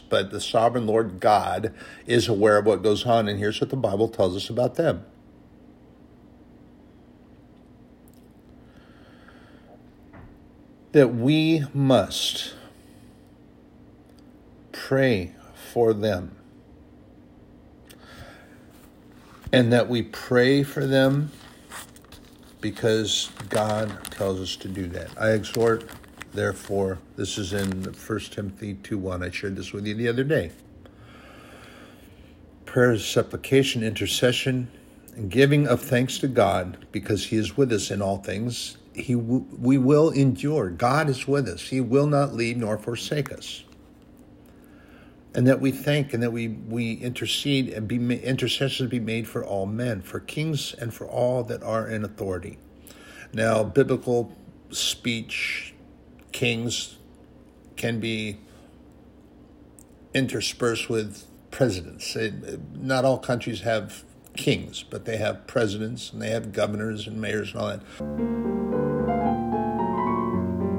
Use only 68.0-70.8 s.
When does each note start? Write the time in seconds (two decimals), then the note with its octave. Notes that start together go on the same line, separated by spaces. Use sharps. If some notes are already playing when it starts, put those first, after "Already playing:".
Already playing: D2 C5
68.18 A#3
68.45 G3
68.72 D3 B4
68.90 B4
68.99 D2
69.08 F5
69.21 G#5
69.25 A#2 G5
69.52 A3 G#5
69.79 F#3 A#5
69.93 C6
69.98 B5
70.06 A#2 C#6
70.15 C6
70.33 F#2
70.60 G3